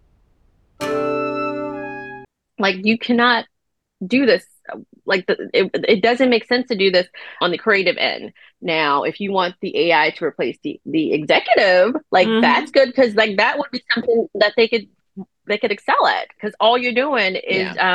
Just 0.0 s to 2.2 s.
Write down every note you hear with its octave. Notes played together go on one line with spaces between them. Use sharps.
C3 A3 D4 D5 E6
G#5